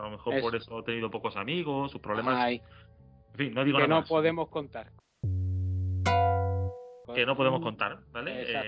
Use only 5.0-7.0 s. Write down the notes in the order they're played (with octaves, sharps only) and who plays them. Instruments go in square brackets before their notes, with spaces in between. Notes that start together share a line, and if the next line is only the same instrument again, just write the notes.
[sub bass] F#2
[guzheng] B4 F5 F#5